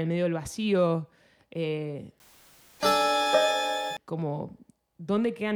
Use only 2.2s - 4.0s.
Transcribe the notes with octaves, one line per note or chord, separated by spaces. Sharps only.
D4 A4 G#5 A5 A6
C5 D#5